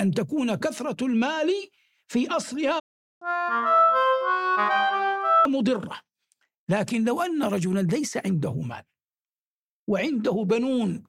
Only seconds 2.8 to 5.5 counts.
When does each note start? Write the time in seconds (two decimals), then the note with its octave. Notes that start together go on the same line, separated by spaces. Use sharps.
3.24 F4
3.50 A#3
3.65 E5
3.93 C5
4.24 F#4
4.57 G#3
4.70 G5
4.92 G4
5.24 E5